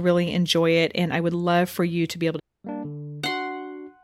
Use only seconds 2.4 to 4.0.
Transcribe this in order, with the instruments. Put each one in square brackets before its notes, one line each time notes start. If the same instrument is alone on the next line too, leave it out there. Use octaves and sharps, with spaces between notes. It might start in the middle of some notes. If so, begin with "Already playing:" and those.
[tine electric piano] G3 A#3 D4
D3
[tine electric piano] D4 F#4 [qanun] F#5 C6